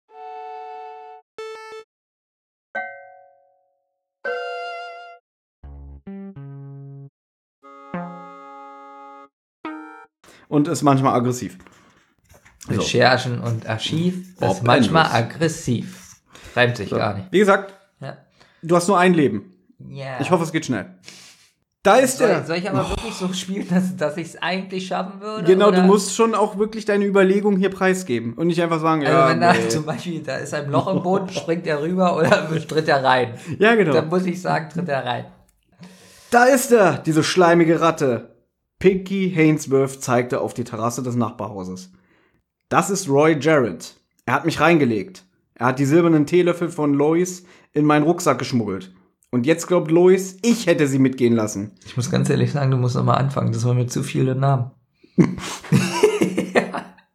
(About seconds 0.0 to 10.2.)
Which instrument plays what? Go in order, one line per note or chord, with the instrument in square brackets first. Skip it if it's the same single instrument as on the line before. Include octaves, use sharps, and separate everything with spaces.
[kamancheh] A4 F#5
[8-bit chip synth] A4
[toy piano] C#5 F5 F#5
[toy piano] B4 C#5 [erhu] F5
[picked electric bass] C#2
G3
C#3
[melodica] C#4 G#4
[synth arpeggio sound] F3
[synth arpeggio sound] D#4 [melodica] A4 A#4 G5